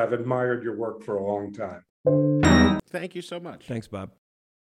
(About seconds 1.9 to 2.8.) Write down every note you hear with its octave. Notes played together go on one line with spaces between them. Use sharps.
D3 C5
E2 F#3 G3 D#4 E4 A#6